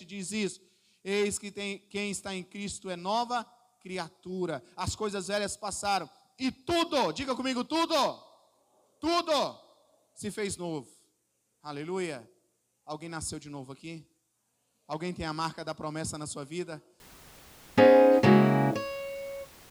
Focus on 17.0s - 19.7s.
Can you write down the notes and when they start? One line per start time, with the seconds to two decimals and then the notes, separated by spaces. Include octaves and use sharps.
17.77 B3 C#4 D#4 G#4 C5
18.23 C#3 G#3 A#3 E4 F#4
18.75 C#5